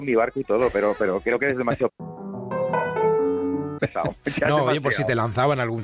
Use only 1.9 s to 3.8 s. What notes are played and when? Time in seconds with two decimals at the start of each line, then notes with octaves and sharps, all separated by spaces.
2.00 E2
2.17 G3
2.33 B2
2.51 E2 C5
2.69 E2 B4
2.85 E2
2.96 A4
3.03 E2
3.19 F#2
3.37 F#2
3.53 D3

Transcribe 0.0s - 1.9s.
mi barco y todo, pero, pero creo que es demasiado